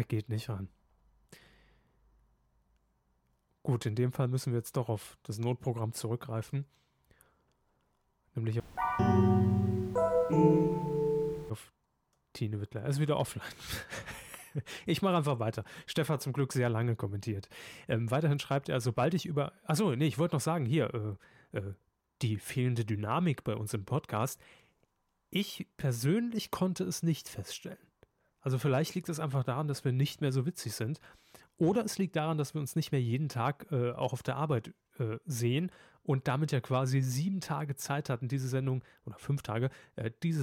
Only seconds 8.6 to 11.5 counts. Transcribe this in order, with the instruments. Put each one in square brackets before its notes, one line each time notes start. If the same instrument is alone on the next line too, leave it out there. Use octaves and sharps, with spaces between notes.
[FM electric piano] F#5 A#5 B5 D6
G2 A#2 G3 F#4
B4 E5
D3 D#3 F3 A4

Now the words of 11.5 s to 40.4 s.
auf Tine Wittler. Er ist wieder offline. ich mache einfach weiter. Steff hat zum Glück sehr lange kommentiert. Ähm, weiterhin schreibt er, sobald ich über. Achso, nee, ich wollte noch sagen, hier, äh, äh, die fehlende Dynamik bei uns im Podcast. Ich persönlich konnte es nicht feststellen. Also vielleicht liegt es einfach daran, dass wir nicht mehr so witzig sind. Oder es liegt daran, dass wir uns nicht mehr jeden Tag äh, auch auf der Arbeit äh, sehen und damit ja quasi sieben Tage Zeit hatten, diese Sendung, oder fünf Tage, äh, diese